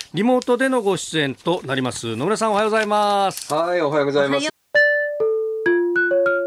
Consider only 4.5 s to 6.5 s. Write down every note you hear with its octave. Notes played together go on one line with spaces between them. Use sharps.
D5 A6
A4
F4 G#6
F#6
C#5
F6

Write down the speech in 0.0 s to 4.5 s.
リモートでのご出演となります。野村さんおはようございます。はい、おはようございます。